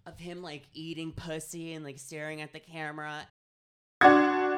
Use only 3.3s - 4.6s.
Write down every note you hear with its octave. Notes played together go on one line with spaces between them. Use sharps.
D4 F#4 F#5 C6 D6 G#6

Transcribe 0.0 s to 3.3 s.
of him like eating pussy and like staring at the camera.